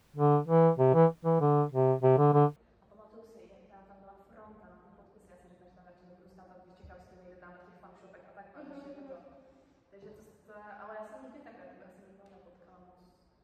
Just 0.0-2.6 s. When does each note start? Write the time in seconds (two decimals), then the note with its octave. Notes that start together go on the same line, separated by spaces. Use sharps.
0.16 D3
0.48 E3
0.79 C3
0.94 E3
1.25 E3
1.41 D3
1.72 C3
2.03 C3
2.18 D3
2.34 D3